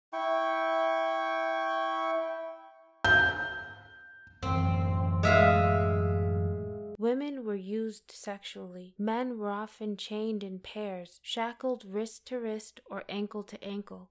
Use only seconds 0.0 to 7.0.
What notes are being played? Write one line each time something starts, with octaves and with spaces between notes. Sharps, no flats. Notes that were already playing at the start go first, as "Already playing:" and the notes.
E4 G5 C#6
G6
F#2 A2 E3 C4
G#3 E5 F5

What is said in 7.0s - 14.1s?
Women were used sexually. Men were often chained in pairs, shackled wrist to wrist or ankle to ankle.